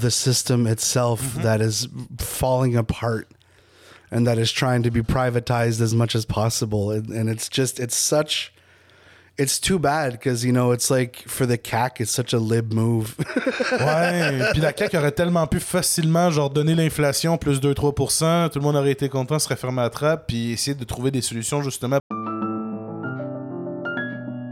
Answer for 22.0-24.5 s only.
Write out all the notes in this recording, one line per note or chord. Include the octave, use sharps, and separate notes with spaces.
A2 D6
E4 E6
A2 E6
A2
A2
E3
C3 F6
D4
D4
F3
D4
D4 F6
B2 G#6
B2
B2